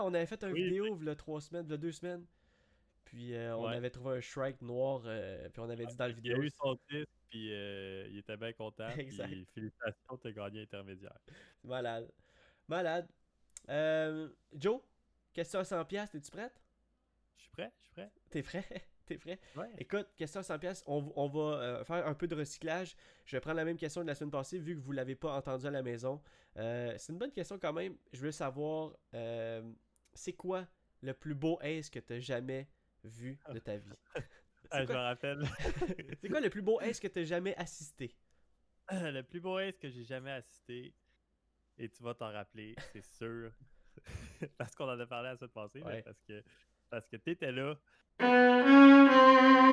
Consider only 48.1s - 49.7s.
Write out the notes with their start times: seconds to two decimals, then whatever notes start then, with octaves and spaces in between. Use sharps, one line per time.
48.20 B3
48.64 C#4
49.09 C4